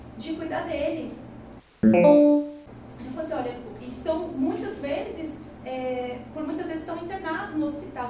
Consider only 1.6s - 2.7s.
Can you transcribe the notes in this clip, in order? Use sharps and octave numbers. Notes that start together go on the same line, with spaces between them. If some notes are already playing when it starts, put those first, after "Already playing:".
A2
F3
D4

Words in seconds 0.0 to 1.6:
de cuidar deles.